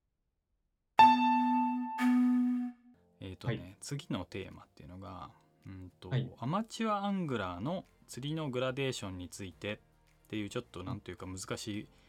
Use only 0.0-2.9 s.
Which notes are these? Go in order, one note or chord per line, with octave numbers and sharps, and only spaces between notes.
B3 A5
B3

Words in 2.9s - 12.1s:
えっ、とね、はい。次のテーマっていうのがうんと、はい。アマチュアアングラーの釣りのグラデーションについてっていうちょっとなんというか難しい